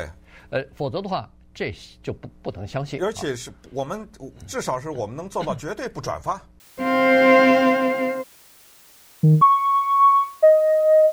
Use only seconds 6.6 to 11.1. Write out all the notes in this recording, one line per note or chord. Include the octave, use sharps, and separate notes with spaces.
C4 C5 F5
D#3
C#6
D#5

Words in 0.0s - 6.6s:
对，呃，否则的话，这就不不能相信。而且是我们至少是我们能做到绝对不转发。